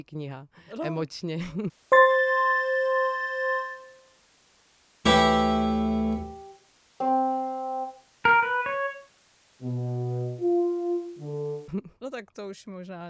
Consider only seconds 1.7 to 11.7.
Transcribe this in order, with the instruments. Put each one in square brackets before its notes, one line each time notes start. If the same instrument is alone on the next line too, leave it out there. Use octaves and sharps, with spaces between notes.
[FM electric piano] C5 C6 A6
[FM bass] D2 [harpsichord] E3 E4 [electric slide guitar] A3 C#5 [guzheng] G4
[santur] C4
[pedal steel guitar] A#4
B4
C#5
[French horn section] B2
F4
D3